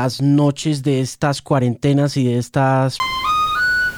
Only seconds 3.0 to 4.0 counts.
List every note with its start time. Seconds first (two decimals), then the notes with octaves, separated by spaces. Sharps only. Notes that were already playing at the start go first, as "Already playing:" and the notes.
Already playing: C6
3.25 D#6
3.55 F#6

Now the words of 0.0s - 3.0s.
las noches de estas cuarentenas y de estas